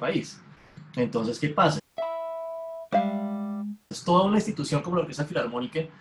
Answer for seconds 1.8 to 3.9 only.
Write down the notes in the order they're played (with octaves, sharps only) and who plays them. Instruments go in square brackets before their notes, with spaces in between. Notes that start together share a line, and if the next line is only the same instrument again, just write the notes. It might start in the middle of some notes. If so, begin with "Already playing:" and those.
[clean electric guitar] E5 B5
[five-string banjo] G3 E5 F5 [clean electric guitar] G#3